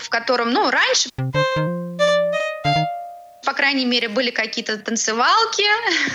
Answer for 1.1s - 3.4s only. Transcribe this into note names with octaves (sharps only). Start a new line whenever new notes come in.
C3
D3 C5
D#3
F3
D5
D#5
D3 F5
D#3